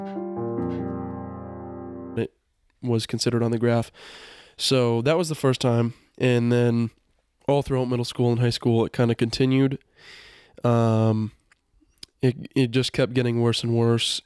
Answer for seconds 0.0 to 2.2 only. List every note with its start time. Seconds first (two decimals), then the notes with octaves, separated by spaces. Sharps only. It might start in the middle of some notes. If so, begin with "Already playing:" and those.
Already playing: G3
0.15 F4
0.36 A#2
0.57 F2
0.79 G3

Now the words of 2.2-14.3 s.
it was considered on the graph. So that was the first time. And then all throughout middle school and high school, it kind of continued. Um, it it just kept getting worse and worse,